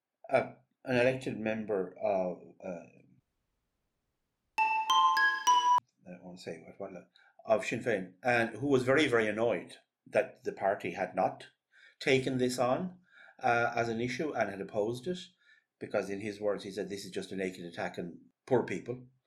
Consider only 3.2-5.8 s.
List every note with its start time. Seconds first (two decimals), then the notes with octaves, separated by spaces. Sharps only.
4.58 A5
4.90 C6
5.17 G#6
5.47 B5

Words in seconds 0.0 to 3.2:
a, an elected member of uh,